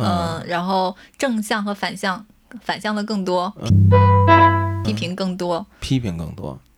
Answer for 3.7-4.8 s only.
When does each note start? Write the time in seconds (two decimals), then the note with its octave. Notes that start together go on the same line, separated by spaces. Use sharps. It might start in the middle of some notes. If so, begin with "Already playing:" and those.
Already playing: G2 E3 G3
3.92 B4
4.28 E4